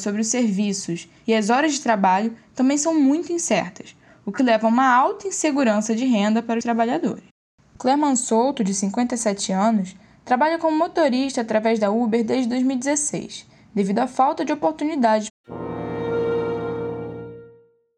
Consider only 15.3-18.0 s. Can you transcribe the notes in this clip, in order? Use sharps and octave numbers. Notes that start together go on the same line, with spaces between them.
A#1 E2 A#2 A#4